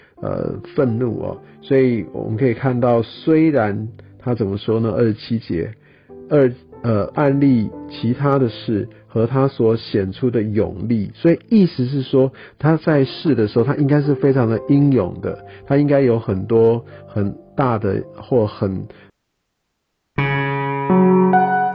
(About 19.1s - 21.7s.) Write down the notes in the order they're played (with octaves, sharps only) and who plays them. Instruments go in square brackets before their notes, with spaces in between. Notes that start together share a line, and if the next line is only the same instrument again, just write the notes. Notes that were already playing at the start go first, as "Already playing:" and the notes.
[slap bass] C#3
[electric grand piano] F#3
F#5